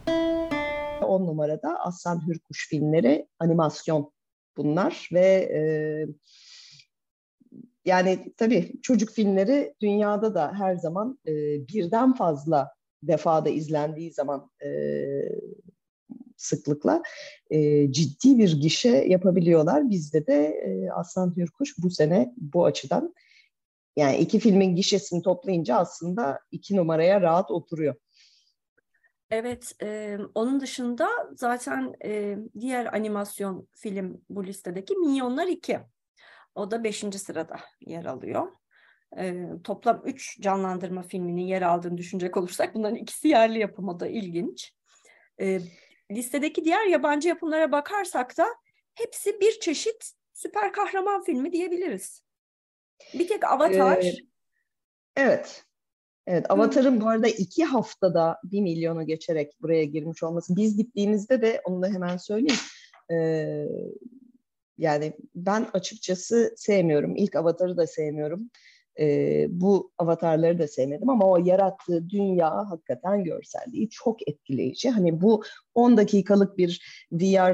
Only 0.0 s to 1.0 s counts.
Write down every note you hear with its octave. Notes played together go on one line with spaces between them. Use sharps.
E4
D4